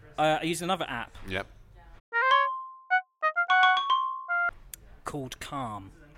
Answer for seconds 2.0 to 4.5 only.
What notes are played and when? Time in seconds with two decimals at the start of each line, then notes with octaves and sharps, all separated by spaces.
2.14 A#4
2.22 C5
2.31 C#5 C6
2.91 F#5
3.23 D#5
3.37 F5
3.50 F#5 C#6
3.63 C#6
3.77 C#6
3.90 C6
4.29 F5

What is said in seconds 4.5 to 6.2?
called Calm.